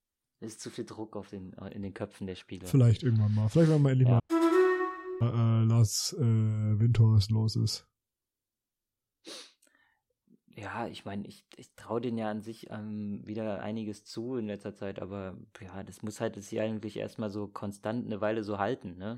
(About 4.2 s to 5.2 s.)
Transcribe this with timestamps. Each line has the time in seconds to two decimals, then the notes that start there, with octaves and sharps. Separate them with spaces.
4.30 E4
4.41 E4
4.52 F#4